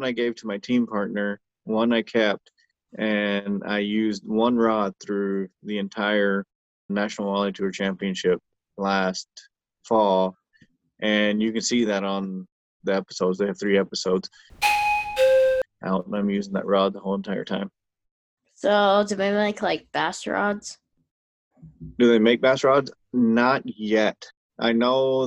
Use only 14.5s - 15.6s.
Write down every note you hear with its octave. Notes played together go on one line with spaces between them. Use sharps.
G#5
C5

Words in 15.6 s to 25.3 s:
out, and I'm using that rod the whole entire time. So do they make like bass rods? Do they make bass rods? Not yet. I know